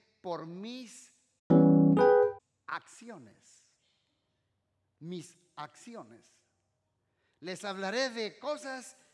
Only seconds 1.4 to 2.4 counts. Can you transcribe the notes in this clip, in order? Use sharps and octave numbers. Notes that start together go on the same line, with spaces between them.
E3 G3 B3 C#4
G#4 B4 G5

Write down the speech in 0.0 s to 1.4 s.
por mis